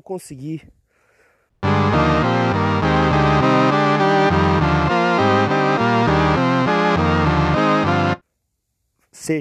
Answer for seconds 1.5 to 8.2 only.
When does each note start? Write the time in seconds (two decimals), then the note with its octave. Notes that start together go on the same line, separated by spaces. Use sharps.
1.63 G2 D3 G#3
1.92 D#2 D3 F3 A#3 D#4
2.22 A#2 F3 C4 G4
2.51 G2 D#3 A#3
2.81 D#2 D#3 G#3 C4 G4
3.11 D2 D3 G#3 D#4 G4
3.40 C3 D#3 G3 C4 D#4
3.70 D3 G#3 D4 G4
4.00 D#3 G3 D4 G4
4.30 F2 D#3 G3
4.59 D#2 D3 F3
4.88 F3 A#3 F4 C5
5.18 G#2 G3 C4 D#4 G4
5.47 D3 G3 C4 D#4 G4
5.77 A#2 G3 A#3 F4
6.06 D#2 D#3 G3 D4 G#4
6.36 C3 F3 C4
6.66 F3 G#3 D4 G#4
6.96 F2 D#3 A#3
7.25 D#2 D3 F3
7.54 D#3 G#3 C4 D#4
7.83 G2 D3 F3 C4 F4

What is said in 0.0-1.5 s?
consegui